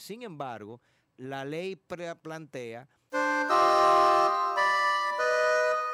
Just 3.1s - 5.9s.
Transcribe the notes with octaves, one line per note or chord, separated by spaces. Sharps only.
D4 C5
F4 G4 D#5 E6
D5 B5
B4 D#5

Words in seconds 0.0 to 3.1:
Sin embargo, la ley plantea